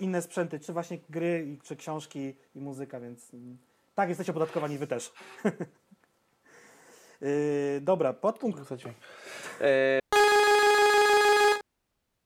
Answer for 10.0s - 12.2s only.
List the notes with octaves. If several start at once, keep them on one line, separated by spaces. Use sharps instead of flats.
G#4 G#5